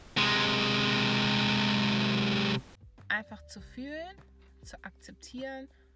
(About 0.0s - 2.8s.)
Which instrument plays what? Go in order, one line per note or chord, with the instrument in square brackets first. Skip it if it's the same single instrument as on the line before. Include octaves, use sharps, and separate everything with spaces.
[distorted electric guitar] C3 G#3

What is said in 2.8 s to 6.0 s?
einfach zu fühlen, zu akzeptieren,